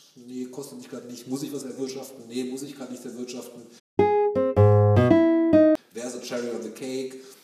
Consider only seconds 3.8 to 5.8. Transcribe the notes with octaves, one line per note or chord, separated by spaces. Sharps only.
G#4
C4
G#2
B2
E4
D#4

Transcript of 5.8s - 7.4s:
wer a cherry on the cake?